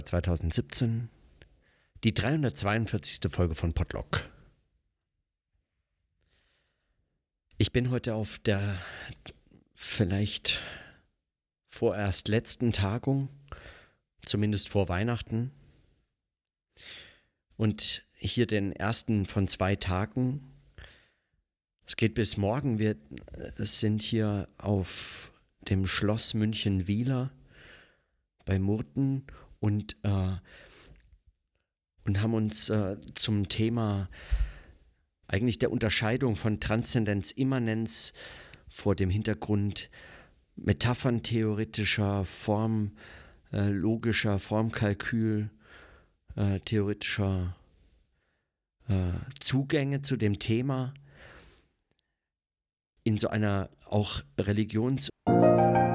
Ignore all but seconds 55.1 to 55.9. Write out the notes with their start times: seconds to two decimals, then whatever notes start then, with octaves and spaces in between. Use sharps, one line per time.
55.27 A#1 A#2 F3 F5
55.42 D#5
55.58 G5
55.75 G5